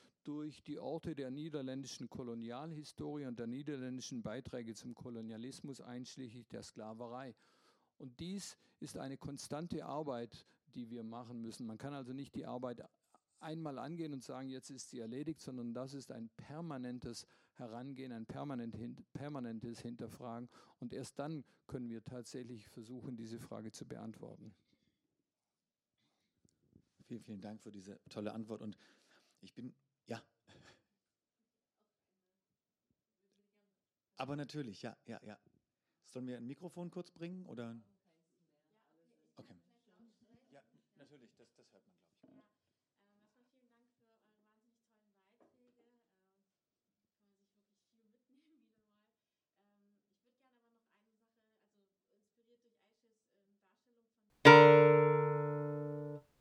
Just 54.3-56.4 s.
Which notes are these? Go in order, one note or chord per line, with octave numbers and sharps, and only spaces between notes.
D3 A#4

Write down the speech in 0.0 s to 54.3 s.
durch die Orte der niederländischen Kolonialhistorie und der niederländischen Beiträge zum Kolonialismus, einschließlich der Sklaverei. Und dies ist eine konstante Arbeit, die wir machen müssen. Man kann also nicht die Arbeit einmal angehen und sagen, jetzt ist sie erledigt, sondern das ist ein permanentes Herangehen, ein permanentes Hinterfragen. Und erst dann können wir tatsächlich versuchen, diese Frage zu beantworten. Vielen, vielen Dank für diese tolle Antwort. Und ich bin, ja. Aber natürlich, ja, ja, ja. Sollen wir ein Mikrofon kurz bringen oder? Okay. Ja, natürlich, das, das hört man, glaube ich. Ja. Ähm, erstmal vielen Dank für eure wahnsinnig tollen Beiträge. Ähm, kann man sich wirklich viel mitnehmen wieder mal. Ähm, ich würde gerne aber noch eine Sache, also inspiriert durch Aishes ähm, Darstellung von